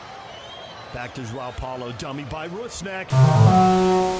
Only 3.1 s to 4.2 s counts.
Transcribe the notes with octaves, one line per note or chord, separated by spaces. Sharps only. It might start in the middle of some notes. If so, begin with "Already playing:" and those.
C3
D#3
A2
F#3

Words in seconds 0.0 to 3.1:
Back to Joao Paulo. Dummy by Rusnak.